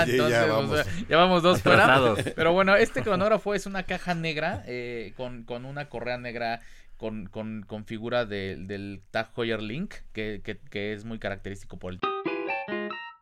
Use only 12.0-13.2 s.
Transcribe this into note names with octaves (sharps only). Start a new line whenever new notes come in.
G4 D#6
E4 F4 G4 B4 G#5
C#5 G5 A5
G#3 F4
A#5 E6